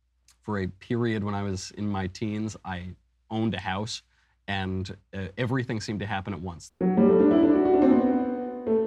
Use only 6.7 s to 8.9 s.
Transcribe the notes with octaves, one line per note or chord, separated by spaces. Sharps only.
F#3
G3
A3
D4
E4
D4
F#4
F#4
D4
C4
B3
A3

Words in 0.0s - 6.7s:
for a period when I was in my teens, I owned a house and uh, everything seemed to happen at once.